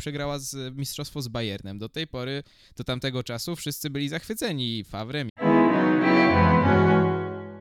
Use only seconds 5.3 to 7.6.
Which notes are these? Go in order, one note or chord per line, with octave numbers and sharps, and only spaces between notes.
D#3 G#3 B3 E4
C#3 F#3 B3 D#4
C#3 F#3 B3 E4 G4
F2 C3 E3 G#3 B3
G2 E3 G#3 C#4 F#4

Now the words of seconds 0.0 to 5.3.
przegrała z mistrzostwo z Bayernem. Do tej pory, do tamtego czasu wszyscy byli zachwyceni Fawrem